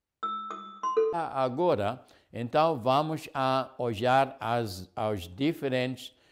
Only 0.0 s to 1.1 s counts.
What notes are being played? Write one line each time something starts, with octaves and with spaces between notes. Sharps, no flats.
E6
D#6
C6
A4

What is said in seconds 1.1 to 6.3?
agora, então, vamos a olhar as, aos diferentes